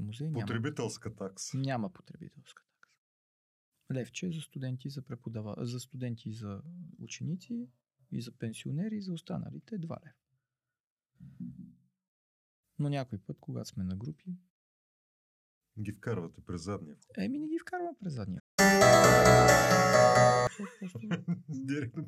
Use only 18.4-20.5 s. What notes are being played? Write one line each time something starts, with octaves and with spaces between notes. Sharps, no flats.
G3 D4
B2 E4
E4
B1 D4
B1 E4
C#4 D4
F#3
B2
B2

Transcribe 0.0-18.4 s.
музеи няма. Потребителска такса. Няма потребителска такса. Левче е за студенти, за, преподава... за студенти и за ученици, и за пенсионери, и за останалите 2 лева. Но някой път, когато сме на групи, Ги вкарвате през задния вход. еми не ги вкарвам през задния